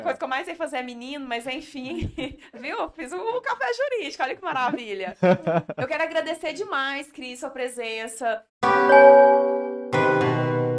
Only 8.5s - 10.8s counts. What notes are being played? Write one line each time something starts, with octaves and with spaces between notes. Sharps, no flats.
B3 C#4 G4
C#5 G#5
C3 D#3 B4
B2